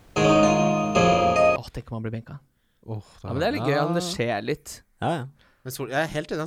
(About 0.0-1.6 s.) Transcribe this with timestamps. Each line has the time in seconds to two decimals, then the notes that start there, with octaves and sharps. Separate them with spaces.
0.16 G#2 D#3 G#3 G#4
0.24 C#4
0.29 D#4
0.43 F4
0.95 F2 C#3 F3 A#3 G#4
1.36 D#5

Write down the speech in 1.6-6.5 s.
Åh, tenk om han blir benka. Åh, Ja, men Det er litt gøy om det skjer litt. Ja, ja. Men Sol, jeg er helt enig.